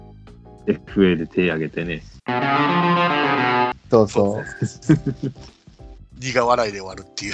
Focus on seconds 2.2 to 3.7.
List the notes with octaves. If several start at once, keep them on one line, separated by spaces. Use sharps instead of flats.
B2
C#3
D3
F3
F3
F3
D3
C#3
B2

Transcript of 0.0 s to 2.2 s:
す。FA で手挙げてね、